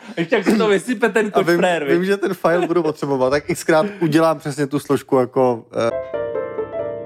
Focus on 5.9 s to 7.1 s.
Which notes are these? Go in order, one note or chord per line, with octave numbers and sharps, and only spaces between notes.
C5 E5
A#4 D5
A4 C5
A4
E5
A#4 D5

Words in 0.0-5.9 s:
Ještě jak se to vysype ten kod vím, vím, že ten file budu potřebovat, tak xkrát udělám přesně tu složku jako